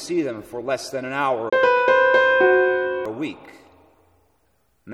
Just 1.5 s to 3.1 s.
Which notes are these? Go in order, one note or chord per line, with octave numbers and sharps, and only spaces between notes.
C5
B4
C5
C5
F#4